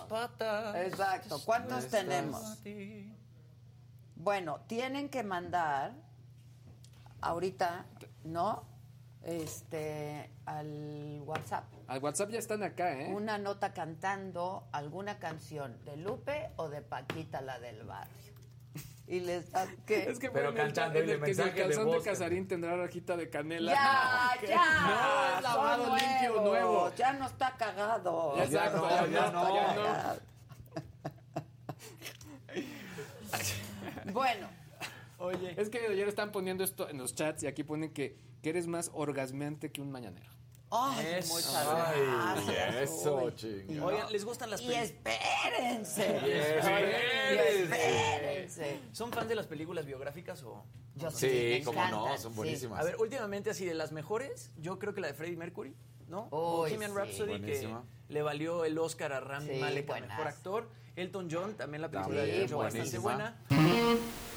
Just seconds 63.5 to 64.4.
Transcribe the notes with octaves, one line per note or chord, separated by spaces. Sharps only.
C#3
D#3
F3
A#3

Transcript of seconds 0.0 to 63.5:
patas. Exacto. ¿Cuántos Estás tenemos? Bueno, tienen que mandar ahorita, ¿no? Este, al WhatsApp. Al WhatsApp ya están acá, ¿eh? Una nota cantando alguna canción de Lupe o de Paquita, la del barrio. Y les da que Es que Pero bueno, el- cantando el, de el, que si el mensaje de calzón de, voz. Casarín tendrá rajita de canela. Ya, ¿Qué? ya. No, es lavado limpio, nuevo. Ya no está cagado. Ya exacto, ya, ya no, ya no. cagado. Bueno, Oye. Es que ayer están poniendo esto en los chats y aquí ponen que, que eres más orgasmeante que un mañanero. Ay, Eso. muchas Ay, gracias. eso, Uy. chinga. Oigan, ¿les gustan las Y películas? espérense. Y espérense. Y espérense. ¿Son fans de las películas biográficas o...? Yo Sí, me cómo no, son sí. buenísimas. A ver, últimamente así de las mejores, yo creo que la de Freddie Mercury, ¿no? Uy, Bohemian sí. Rhapsody, Buenísima. que le valió el Oscar a Rami Sí, Malek mejor actor. Elton John, también la película También, de Elton John bastante buena.